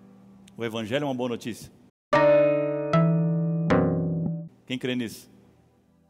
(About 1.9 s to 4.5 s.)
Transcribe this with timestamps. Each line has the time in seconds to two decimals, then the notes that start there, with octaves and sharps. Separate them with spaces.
2.13 D3 D#4 D5 A#5
2.93 E3 E5
3.70 F#2 B2 C4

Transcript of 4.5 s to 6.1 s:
Quem crê nisso?